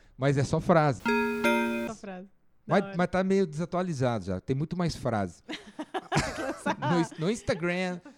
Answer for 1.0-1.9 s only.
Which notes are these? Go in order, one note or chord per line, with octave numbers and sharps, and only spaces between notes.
A#3 G#4
A#3 F4 D5 G6 D#7